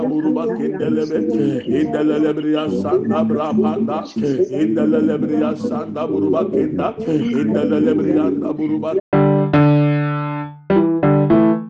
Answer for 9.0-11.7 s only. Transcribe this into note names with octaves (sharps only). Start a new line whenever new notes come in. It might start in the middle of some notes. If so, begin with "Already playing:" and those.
D3 G3
D3
G3
E3
D3 G3
E3 A3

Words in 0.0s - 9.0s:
buruba kindelebe. İndelele briya sanda brapa da. İndelele briya sanda buruba kinda. İndelele briya da buruba